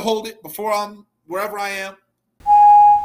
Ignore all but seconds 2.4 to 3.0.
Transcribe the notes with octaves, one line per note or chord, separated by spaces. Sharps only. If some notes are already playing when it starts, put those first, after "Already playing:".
G#5